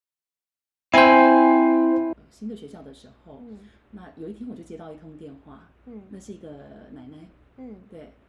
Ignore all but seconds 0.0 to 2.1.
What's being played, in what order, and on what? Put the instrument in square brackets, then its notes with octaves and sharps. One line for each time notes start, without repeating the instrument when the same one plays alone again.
[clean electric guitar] C4 G#5 [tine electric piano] E4 C5